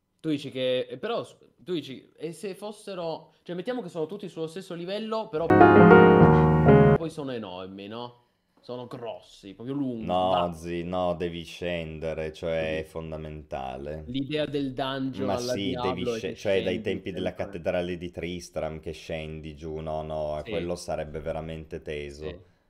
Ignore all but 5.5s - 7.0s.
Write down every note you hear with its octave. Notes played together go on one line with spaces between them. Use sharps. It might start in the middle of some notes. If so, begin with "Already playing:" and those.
Already playing: G#2 F3 G#3 D#4 F#4
F4 G#4
F3 G#3
F#4 A#4
D#2
C#3 G#3